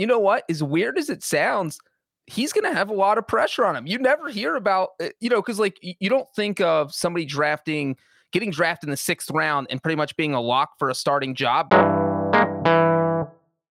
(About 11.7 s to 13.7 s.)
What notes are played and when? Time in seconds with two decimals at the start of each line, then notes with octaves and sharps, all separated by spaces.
11.71 G2 E3 F#3 G#3
12.33 G#3 A#3
12.65 E3